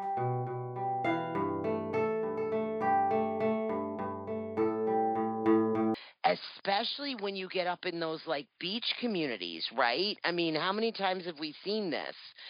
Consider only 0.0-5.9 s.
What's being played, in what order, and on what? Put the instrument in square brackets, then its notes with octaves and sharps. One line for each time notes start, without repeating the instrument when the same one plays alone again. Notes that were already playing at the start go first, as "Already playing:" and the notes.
Already playing: [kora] G3
B2
B2
G3
E3 F5
G2
A3
A3 A4
G2
A4
A3
G2 G4
A3
A3
G2
G2
A3
A2 A4
G3
A2
A2
A2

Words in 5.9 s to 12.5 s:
especially when you get up in those like beach communities, right? I mean, how many times have we seen this?